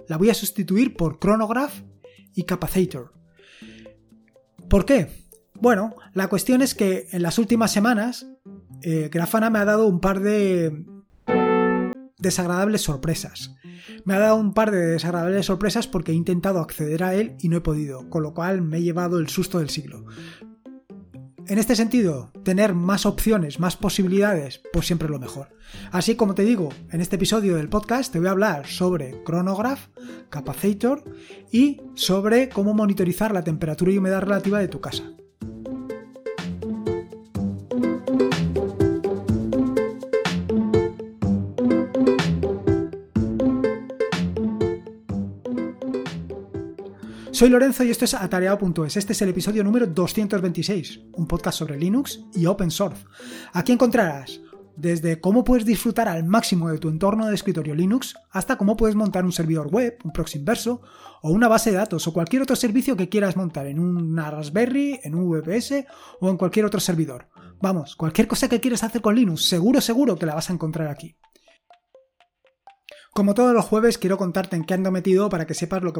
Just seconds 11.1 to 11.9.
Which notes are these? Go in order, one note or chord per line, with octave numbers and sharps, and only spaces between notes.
F#3 B3 A4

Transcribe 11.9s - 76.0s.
desagradables sorpresas. Me ha dado un par de desagradables sorpresas porque he intentado acceder a él y no he podido, con lo cual me he llevado el susto del siglo. En este sentido, tener más opciones, más posibilidades, pues siempre es lo mejor. Así como te digo, en este episodio del podcast te voy a hablar sobre Chronograph, Capacitor y sobre cómo monitorizar la temperatura y humedad relativa de tu casa. Soy Lorenzo y esto es Atareado.es. Este es el episodio número 226, un podcast sobre Linux y Open Source. Aquí encontrarás desde cómo puedes disfrutar al máximo de tu entorno de escritorio Linux hasta cómo puedes montar un servidor web, un proxy inverso o una base de datos o cualquier otro servicio que quieras montar en una Raspberry, en un VPS o en cualquier otro servidor. Vamos, cualquier cosa que quieras hacer con Linux, seguro, seguro que la vas a encontrar aquí. Como todos los jueves, quiero contarte en qué ando metido para que sepas lo que